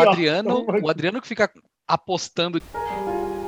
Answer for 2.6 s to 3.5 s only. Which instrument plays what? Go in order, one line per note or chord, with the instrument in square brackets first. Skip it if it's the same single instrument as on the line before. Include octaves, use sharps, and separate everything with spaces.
[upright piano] A#4 [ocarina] G#5
[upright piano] G3
F4
F4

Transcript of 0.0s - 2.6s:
Adriano, o Adriano que fica apostando